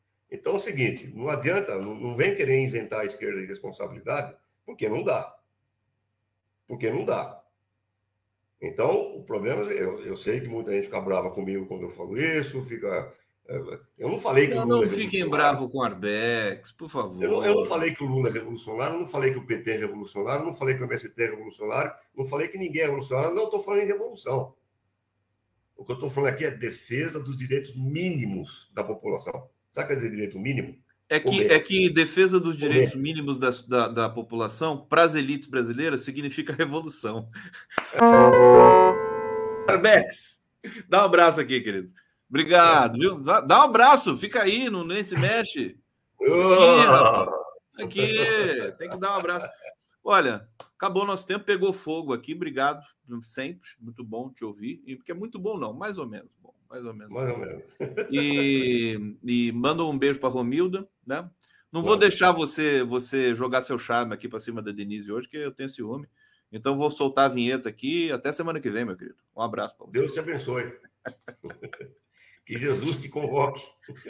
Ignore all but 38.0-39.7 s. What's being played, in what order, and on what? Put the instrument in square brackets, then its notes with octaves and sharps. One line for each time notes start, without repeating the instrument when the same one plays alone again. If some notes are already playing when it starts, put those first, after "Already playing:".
Already playing: [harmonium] A#3
[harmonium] B2 [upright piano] C5
[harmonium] B2 [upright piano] B4
[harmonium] F#3 [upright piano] A4